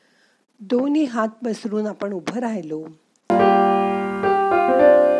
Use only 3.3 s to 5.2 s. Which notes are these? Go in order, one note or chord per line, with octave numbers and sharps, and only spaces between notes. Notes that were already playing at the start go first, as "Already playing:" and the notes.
Already playing: G3 A#3 F4
G4
G4
F4
C4
D4